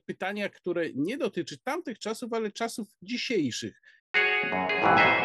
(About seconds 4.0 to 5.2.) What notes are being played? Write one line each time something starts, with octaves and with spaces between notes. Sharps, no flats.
F#4 G#4 C#5 F#5
F#2
G#4
A1 F2 G#2 B2 E3
F#4 C5 E5 G#5